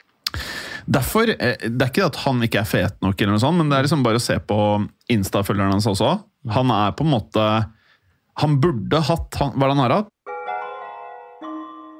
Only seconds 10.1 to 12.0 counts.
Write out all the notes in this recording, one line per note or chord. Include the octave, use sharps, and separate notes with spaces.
G#4 B4 E5 G#5
B4 C5 D#5 F#5 G#5 A#5
B5 C6
F5 A#5
D#4 D#5 E5 C6 D6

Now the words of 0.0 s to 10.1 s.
Derfor, eh, Det er ikke at han ikke er fet nok, eller noe sånt, men det er liksom bare å se på Insta-følgeren hans også. Han er på en måte Han burde hatt han, Hva er det han har da?